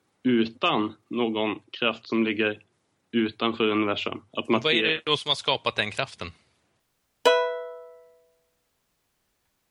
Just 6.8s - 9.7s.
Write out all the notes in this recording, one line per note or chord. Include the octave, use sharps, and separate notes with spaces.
B4 E5